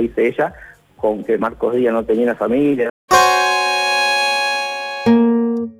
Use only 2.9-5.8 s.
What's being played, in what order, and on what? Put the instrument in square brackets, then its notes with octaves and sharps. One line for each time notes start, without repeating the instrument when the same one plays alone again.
[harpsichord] F#4 C5 [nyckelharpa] C#5 G#5
[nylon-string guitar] A#3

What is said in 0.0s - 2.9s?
dice ella, con que Marcos Díaz no tenía una familia,